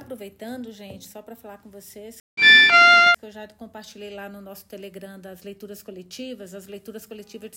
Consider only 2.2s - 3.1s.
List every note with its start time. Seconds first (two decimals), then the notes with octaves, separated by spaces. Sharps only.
2.39 A6 D7
2.71 F5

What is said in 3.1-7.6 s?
que eu já compartilhei lá no nosso Telegram das leituras coletivas, as leituras coletivas de